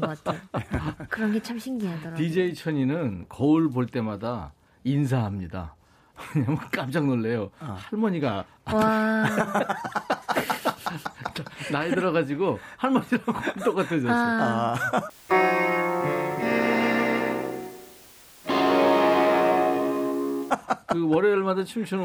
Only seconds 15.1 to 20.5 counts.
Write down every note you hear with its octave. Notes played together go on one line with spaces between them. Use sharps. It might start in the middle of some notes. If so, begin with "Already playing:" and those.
F3 F#3 D#4
D3
C2 A#3 D4
F#2 C#4 F4 G#4 D#5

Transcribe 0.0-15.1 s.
것 같아요. 그런 게참 신기하더라고요. DJ 천이는 거울 볼 때마다 인사합니다. 왜냐면 깜짝 놀래요. 아. 할머니가 와. 나이 들어가지고 할머니랑 똑같아졌어. 아.